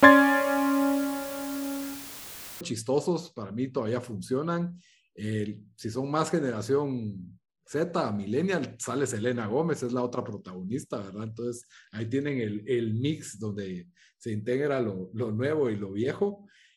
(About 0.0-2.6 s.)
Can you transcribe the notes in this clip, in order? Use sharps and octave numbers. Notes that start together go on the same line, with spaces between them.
C#4 D5 C6 G#6 A6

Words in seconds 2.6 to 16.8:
chistosos. Para mí todavía funcionan. El- si son más generación Z, Millennial, sale Selena Gómez, es la otra protagonista, ¿verdad? Entonces ahí tienen el, el mix donde se integra lo, lo nuevo y lo viejo.